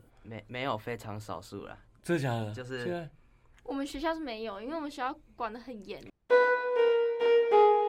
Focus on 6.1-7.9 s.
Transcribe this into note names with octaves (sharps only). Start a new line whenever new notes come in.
B4
A#4
A#4
G#4